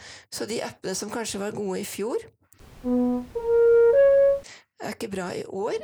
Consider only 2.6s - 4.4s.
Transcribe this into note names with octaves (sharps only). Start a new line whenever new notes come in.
B3
A#4
C#5